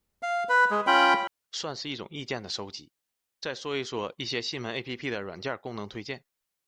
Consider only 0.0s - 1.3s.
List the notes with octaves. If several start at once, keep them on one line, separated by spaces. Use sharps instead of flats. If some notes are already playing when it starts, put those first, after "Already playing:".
F5
B4
G#3
C#4 F4 G5 B5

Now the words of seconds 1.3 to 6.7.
算是一种意见的收集。再说一说一些新闻 APP 的软件功能推荐，